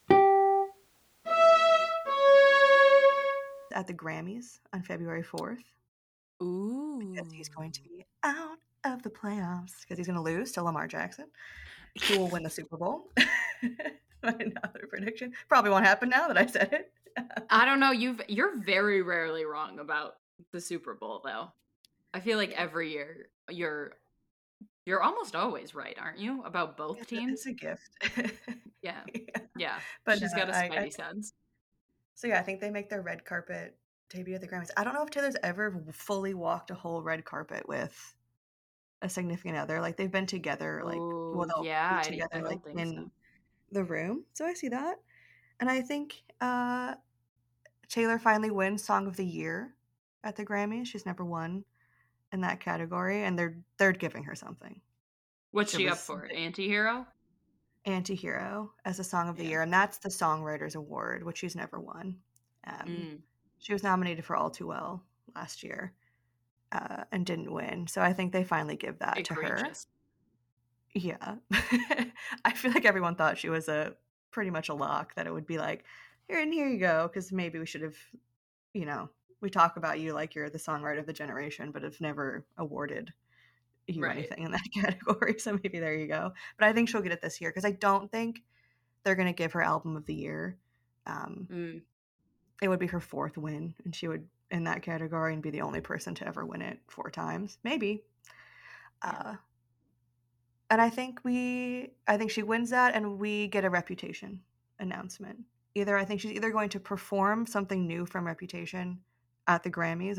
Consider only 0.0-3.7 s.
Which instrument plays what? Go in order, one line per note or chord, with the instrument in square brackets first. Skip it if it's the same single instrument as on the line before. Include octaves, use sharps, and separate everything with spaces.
[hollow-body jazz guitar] G4
[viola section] E5
C#5